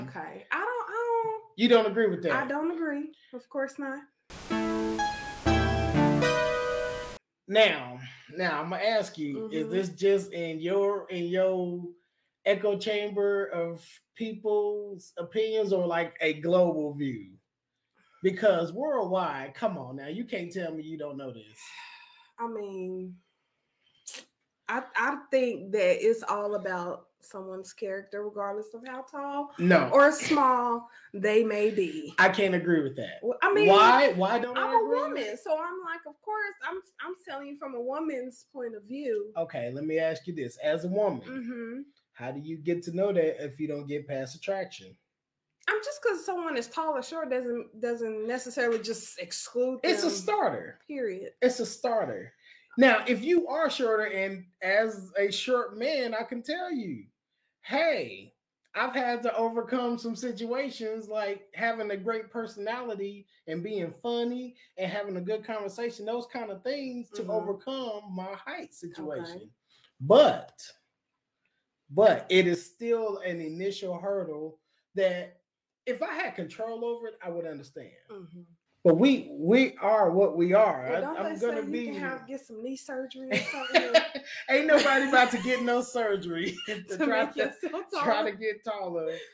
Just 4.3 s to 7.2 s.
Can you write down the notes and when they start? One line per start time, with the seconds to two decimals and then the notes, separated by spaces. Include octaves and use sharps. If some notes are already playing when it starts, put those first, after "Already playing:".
4.50 A3 E4
4.99 G#5
5.46 D#2 A2 E4 G5 G#6 E7
5.94 D3 F3 A3 D4
6.22 B4 D5 D#5 D#6 F#6 G6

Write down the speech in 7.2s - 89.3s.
Now, now I'm gonna ask you: mm-hmm. Is this just in your in your echo chamber of people's opinions, or like a global view? Because worldwide, come on now, you can't tell me you don't know this. I mean, I I think that it's all about someone's character, regardless of how tall no. or small they may be. I can't agree with that. Well, I mean, why? Why don't I'm a woman, so I'm like, of course, I'm I'm telling you from a woman's point of view. Okay, let me ask you this: as a woman, mm-hmm. how do you get to know that if you don't get past attraction? I'm just because someone is tall or short doesn't doesn't necessarily just exclude. It's a starter. Period. It's a starter. Now, if you are shorter, and as a short man, I can tell you, hey, I've had to overcome some situations like having a great personality and being funny and having a good conversation, those kind of things to mm-hmm. overcome my height situation. Okay. But but it is still an initial hurdle that if I had control over it, I would understand. Mm-hmm. But we we are what we are. Well, I, am gonna be have, get some knee surgery or something. Ain't nobody about to get no surgery to, to try to try to get taller.